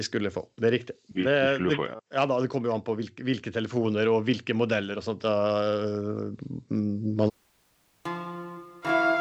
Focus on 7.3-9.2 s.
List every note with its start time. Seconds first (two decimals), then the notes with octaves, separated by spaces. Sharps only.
8.05 F3
8.85 E3 F#3 E4 F5